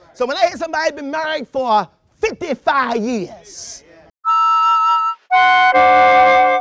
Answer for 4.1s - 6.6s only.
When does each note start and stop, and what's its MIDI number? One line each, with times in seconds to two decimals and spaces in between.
4.25 5.09 82
4.25 5.09 88
5.32 5.73 78
5.32 5.73 84
5.32 5.73 90
5.73 6.54 62
5.73 6.54 72
5.73 6.54 78
5.73 6.54 86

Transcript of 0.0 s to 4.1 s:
So when I hear somebody been married for 55 years,